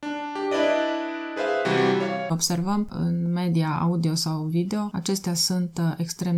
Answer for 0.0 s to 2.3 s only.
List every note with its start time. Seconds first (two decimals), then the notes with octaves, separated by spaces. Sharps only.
0.03 D4
0.35 G4
0.51 D4 E4 B4 D5 D#5
1.36 G#4 B4 C5 E5 F5
1.65 C3 E3 G3 F#4 B4
2.00 C#5 F5